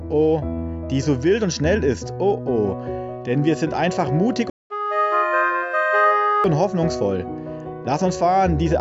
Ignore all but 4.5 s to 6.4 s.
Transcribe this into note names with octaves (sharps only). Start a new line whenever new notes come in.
G#4
D#5
F4
C5
C5
D#5
G#4